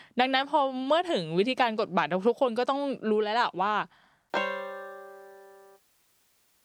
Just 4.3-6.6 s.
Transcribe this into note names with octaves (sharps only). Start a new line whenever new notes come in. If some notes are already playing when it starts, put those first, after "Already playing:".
G3 C5 C#5